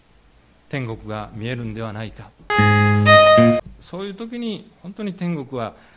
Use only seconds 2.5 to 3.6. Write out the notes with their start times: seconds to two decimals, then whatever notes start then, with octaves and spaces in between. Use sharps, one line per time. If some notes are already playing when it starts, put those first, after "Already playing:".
Already playing: G#4
2.59 G#2
3.06 D#5
3.38 A#2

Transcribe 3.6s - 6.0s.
そういう時に本当に天国は